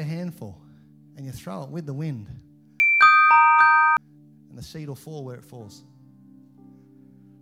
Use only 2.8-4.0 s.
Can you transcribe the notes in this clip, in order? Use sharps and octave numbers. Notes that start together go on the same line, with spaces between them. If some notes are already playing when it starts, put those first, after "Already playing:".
Already playing: D7
D#6 G6
A#5
D#6 G6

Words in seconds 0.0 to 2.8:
a handful and you throw it with the wind,